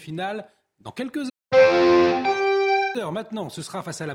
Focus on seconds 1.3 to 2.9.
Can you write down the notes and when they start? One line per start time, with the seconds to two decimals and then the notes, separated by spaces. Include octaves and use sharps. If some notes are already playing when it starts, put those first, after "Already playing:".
1.53 C4 A4 C5
1.68 F4
2.25 G4 G5